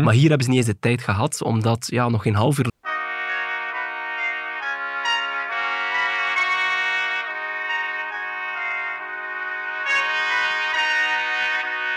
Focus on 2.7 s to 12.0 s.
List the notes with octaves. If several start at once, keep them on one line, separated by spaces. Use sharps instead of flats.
A#3 D#4 F#4 D#5
C#5
A#3 D#4 F#4 B4
F5
G#3 C#4 F4 G#5
A#5
A#3 C#4 F#4
B5
A#3 D#4 F#4 C#6
G#3 D#4 F#4
A#5
G#3 D#4 F#4 G#5
F5
G#3 D#4 F#4
G#3 D#4 F#4 C#5
B4
B3 D#4 F#4 A#5
B3 D#4 F#4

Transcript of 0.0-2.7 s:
Maar hier hebben ze niet eens de tijd gehad, omdat ja, nog geen half uur